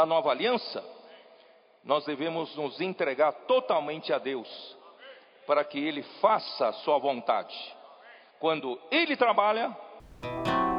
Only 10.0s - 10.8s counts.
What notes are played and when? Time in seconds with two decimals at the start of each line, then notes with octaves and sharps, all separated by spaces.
10.22 B2 E4
10.37 G4
10.45 F#3 A3 C4 F#4